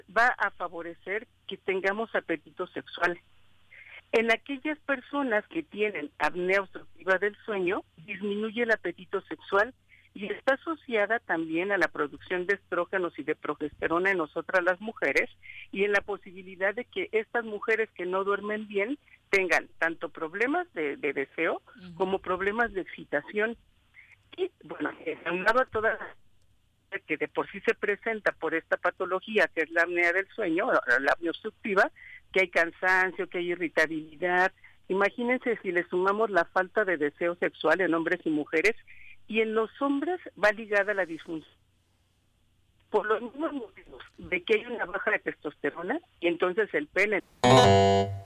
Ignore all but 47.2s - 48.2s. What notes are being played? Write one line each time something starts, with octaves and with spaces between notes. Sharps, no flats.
B2
C3
B3
G2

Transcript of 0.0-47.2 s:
va a favorecer que tengamos apetito sexual. En aquellas personas que tienen apnea obstructiva del sueño, disminuye el apetito sexual y está asociada también a la producción de estrógenos y de progesterona en nosotras las mujeres y en la posibilidad de que estas mujeres que no duermen bien tengan tanto problemas de, de deseo como problemas de excitación. Y bueno, eh, aunado a toda la que de por sí se presenta por esta patología que es la apnea del sueño, la apnea obstructiva, que hay cansancio, que hay irritabilidad. Imagínense si le sumamos la falta de deseo sexual en hombres y mujeres, y en los hombres va ligada la disfunción. Por los mismos motivos de que hay una baja de testosterona y entonces el pene